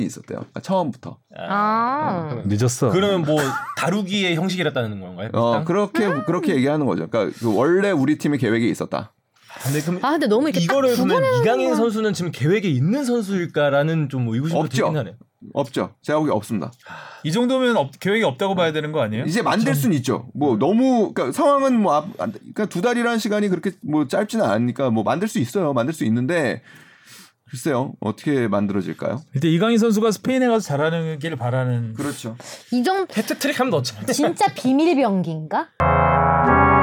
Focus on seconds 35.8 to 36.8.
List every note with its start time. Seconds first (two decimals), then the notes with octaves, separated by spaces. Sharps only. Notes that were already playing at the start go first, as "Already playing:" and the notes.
Already playing: E2 C#3 E3 C5
36.46 E2 C3 G3 C#4 C#5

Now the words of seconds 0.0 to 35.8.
있었대요. 그러니까 처음부터. 아. 늦었어. 그러면 뭐 다루기의 형식이랬다는 건가요? 어? 그렇게 그렇게 얘기하는 거죠. 그러니까 그 원래 우리 팀의 계획이 있었다. 근데 그럼 아 근데 너무 이렇게 이거를 딱 그러면 이강인 건- 선수는 지금 계획에 있는 선수일까라는 좀 의구심도 없죠. 들긴 하네. 없죠. 제가 보기 없습니다. 이 정도면 없- 계획이 없다고 봐야 되는 거 아니에요? 이제 만들 수는 있죠. 뭐 너무 그러니까 상황은 뭐 앞, 안- 그러니까 두 달이라는 시간이 그렇게 뭐 짧지는 않으니까 뭐 만들 수 있어요. 만들 수 있는데 글쎄요 어떻게 만들어질까요? 일단 이강인 선수가 스페인에 가서 잘하길 바라는. 그렇죠. 이 정도 헤트트릭 하면 넣지. 진짜 비밀병기인가?